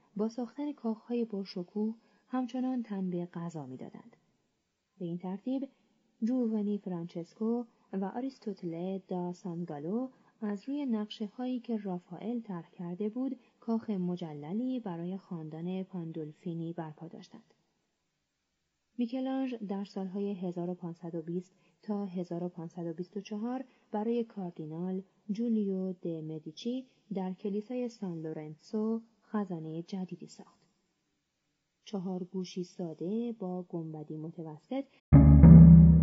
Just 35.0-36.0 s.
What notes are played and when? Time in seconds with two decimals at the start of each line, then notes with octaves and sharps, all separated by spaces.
35.13 D2 D3 C#4
35.43 D2 E3 G3 A#3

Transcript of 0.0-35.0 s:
با ساختن کاخهای شکوه همچنان تن به غذا می‌دادند به این ترتیب جوونی فرانچسکو و آریستوتله دا سانگالو از روی نقشه هایی که رافائل طرح کرده بود کاخ مجللی برای خاندان پاندولفینی برپا داشتند. میکلانج در سالهای 1520 تا 1524 برای کاردینال جولیو د مدیچی در کلیسای سان لورنسو خزانه جدیدی ساخت. چهار گوشی ساده با گنبدی متوسط